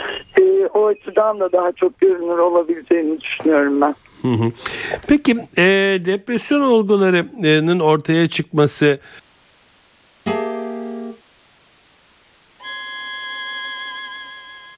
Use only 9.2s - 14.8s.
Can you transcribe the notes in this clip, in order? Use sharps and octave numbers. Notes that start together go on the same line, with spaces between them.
A#3 G4 G#4 E5 A5
C6 G#6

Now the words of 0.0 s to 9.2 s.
E, o açıdan da daha çok görünür olabileceğini düşünüyorum ben. Peki e, depresyon olgularının ortaya çıkması